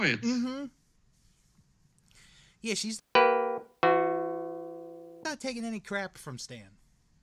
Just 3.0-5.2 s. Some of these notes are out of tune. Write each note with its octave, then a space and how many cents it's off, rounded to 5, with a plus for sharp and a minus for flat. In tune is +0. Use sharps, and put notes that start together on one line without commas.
A#3 +0 G4 -25 B4 +0
E3 +40 F#4 -10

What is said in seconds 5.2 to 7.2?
not taking any crap from Stan.